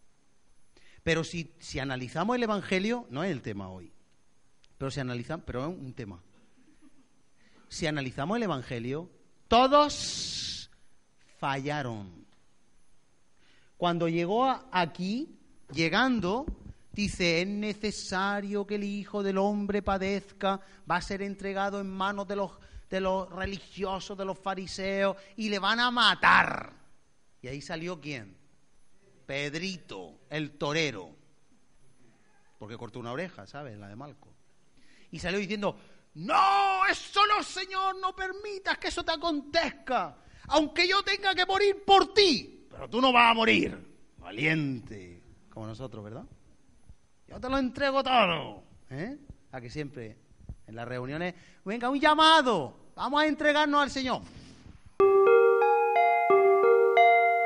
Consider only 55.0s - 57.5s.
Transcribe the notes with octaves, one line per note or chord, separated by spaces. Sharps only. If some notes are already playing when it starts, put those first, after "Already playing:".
Already playing: G4
A#4
G#5
F5
G4
A#4
F5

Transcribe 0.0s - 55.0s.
Pero si, si analizamos el Evangelio, no es el tema hoy, pero si analizamos, pero es un tema. Si analizamos el Evangelio, todos fallaron. Cuando llegó aquí, llegando, Dice, es necesario que el Hijo del Hombre padezca, va a ser entregado en manos de los, de los religiosos, de los fariseos, y le van a matar. Y ahí salió quién? Pedrito, el torero. Porque cortó una oreja, ¿sabes? La de Malco. Y salió diciendo, no, eso no, Señor, no permitas que eso te acontezca. Aunque yo tenga que morir por ti, pero tú no vas a morir. Valiente, como nosotros, ¿verdad? Yo te lo entrego todo. ¿Eh? A que siempre en las reuniones, venga, un llamado, vamos a entregarnos al Señor.